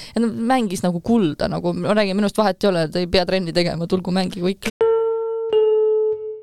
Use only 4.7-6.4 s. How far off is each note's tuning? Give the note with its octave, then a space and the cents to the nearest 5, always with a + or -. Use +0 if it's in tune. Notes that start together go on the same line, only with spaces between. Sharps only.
A4 +45
A4 -30